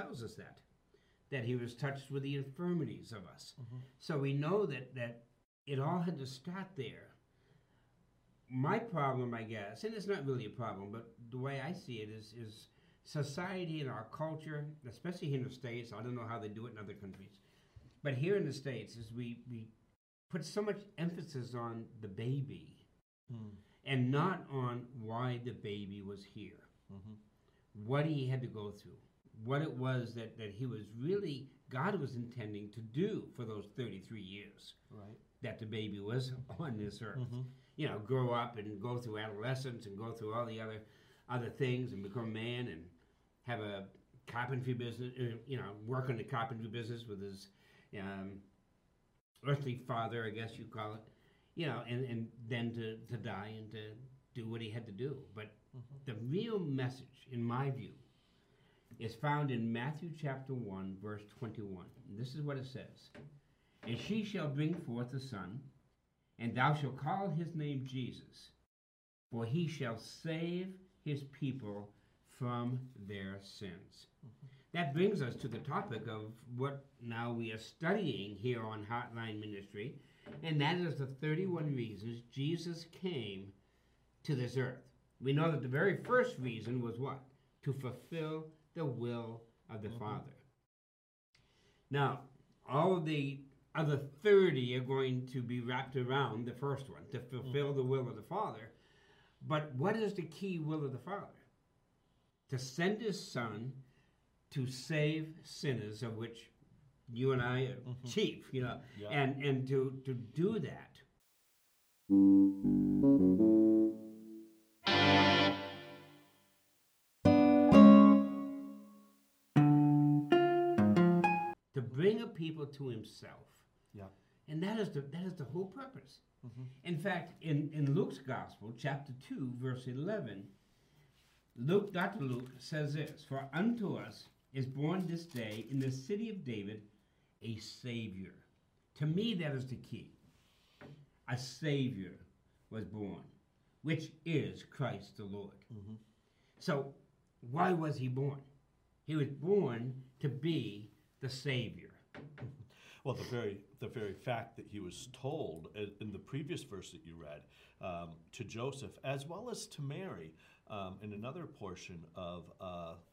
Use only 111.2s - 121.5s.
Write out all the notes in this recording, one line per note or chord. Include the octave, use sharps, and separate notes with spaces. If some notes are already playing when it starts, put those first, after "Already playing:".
G2
G1
C#3
F#2
A2
G2 D3 G3 C#4 D4 F4 B4
B3 D4
G#3 C#4 C#5
D3
F4
G#2
F3
G#5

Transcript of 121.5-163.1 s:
to bring a people to himself. Yeah. And that is the that is the whole purpose. Mm-hmm. In fact, in, in Luke's gospel, chapter 2, verse 11, Luke, Dr. Luke says this For unto us is born this day in the city of David a Savior. To me, that is the key. A Savior was born, which is Christ the Lord. So, why was he born? He was born to be the Savior. Well, the very the very fact that he was told in in the previous verse that you read um, to Joseph, as well as to Mary, um, in another portion of uh,